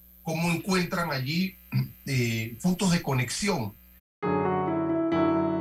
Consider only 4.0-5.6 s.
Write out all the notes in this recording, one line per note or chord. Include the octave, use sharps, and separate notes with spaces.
F#2 D3 F#3 G#4
F#4
E4
E4
F#2 D3 F#3 E4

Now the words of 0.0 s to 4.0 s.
cómo encuentran allí eh, puntos de conexión.